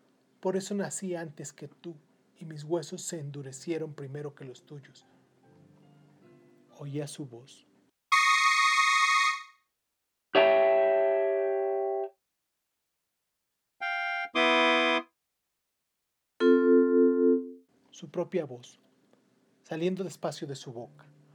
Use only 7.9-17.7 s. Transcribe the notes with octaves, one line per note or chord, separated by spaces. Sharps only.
C#6 D#6 A#6 C7 C#7
G4 C#5 E5 G5 A5
F5 G5
B3 E4 C6 D6 D#6
C4 F4 A4